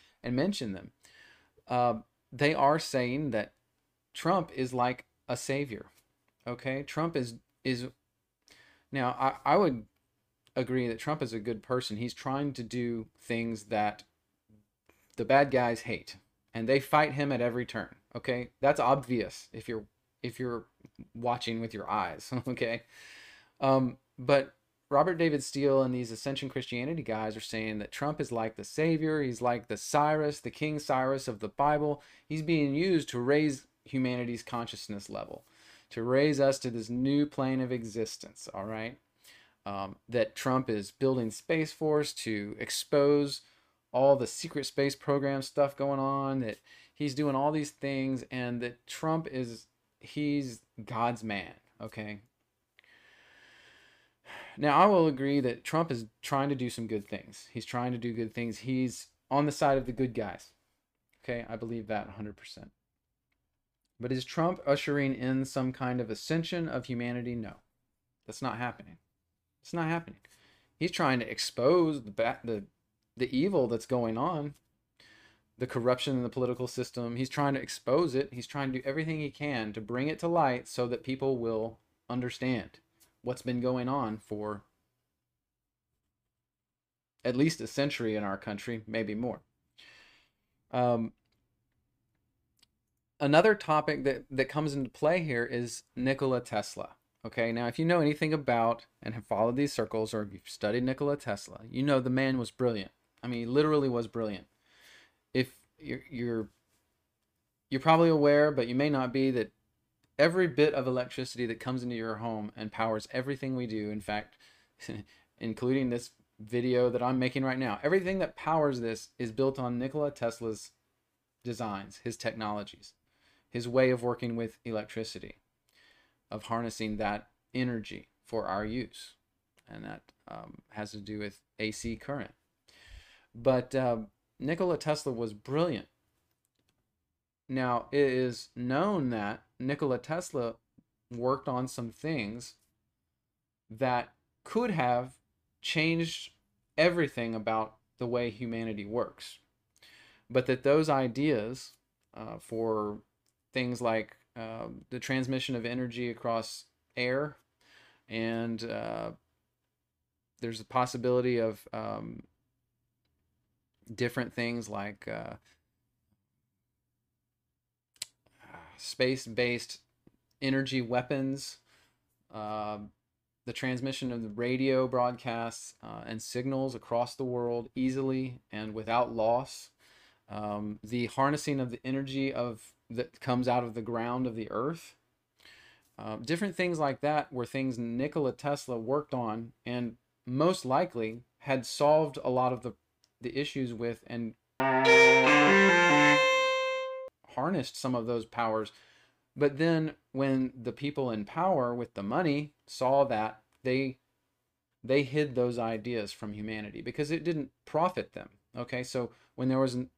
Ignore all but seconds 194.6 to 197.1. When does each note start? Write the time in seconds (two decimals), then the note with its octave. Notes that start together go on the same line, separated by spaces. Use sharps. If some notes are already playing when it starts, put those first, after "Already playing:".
Already playing: C3
194.85 A#4
195.26 D3 C5
195.47 G3
195.68 F3
195.89 D3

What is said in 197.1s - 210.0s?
harnessed some of those powers. But then when the people in power with the money saw that, they they hid those ideas from humanity because it didn't profit them. Okay, so when there was